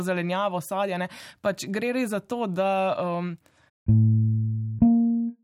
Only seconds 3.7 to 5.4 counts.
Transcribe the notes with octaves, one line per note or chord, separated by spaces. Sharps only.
A2
A#3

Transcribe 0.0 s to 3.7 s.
zelenjavo, sadje. Pač gre res za to, da. Um,